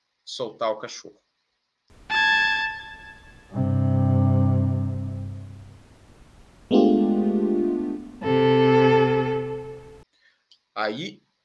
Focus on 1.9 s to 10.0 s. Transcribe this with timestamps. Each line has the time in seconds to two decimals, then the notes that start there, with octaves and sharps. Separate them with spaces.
2.10 A5 G#6
3.51 G2 C3
6.71 G#3 A3 B3 D4 F4 G4
8.21 C3 A4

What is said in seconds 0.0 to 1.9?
soltar o cachorro.